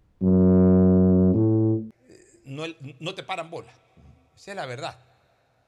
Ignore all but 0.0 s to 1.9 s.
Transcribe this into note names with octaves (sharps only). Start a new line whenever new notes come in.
F#2
A2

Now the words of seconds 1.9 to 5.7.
no, no te paran bola. Esa es la verdad.